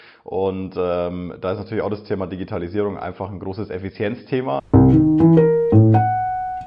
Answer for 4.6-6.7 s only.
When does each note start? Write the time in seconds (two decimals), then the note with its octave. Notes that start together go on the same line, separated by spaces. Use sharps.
4.74 C2
4.93 D#3
5.20 E3
5.37 A#4
5.72 A2
5.94 F#5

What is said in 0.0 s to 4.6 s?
und ähm, da ist natürlich auch das Thema Digitalisierung einfach ein großes Effizienzthema.